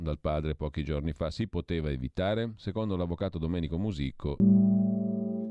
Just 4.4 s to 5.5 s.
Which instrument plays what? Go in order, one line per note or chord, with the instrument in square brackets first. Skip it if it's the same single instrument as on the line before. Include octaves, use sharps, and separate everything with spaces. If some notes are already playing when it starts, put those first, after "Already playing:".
Already playing: [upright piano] A2 G3